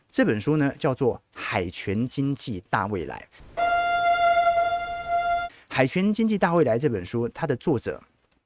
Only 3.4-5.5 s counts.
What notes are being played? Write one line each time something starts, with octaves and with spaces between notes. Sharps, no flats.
F5
F5
F5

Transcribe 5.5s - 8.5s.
《海权经济大未来》这本书它的作者。